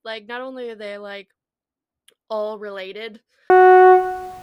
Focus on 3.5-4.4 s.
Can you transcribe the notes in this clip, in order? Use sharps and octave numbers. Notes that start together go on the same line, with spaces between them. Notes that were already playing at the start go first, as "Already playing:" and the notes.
Already playing: F#4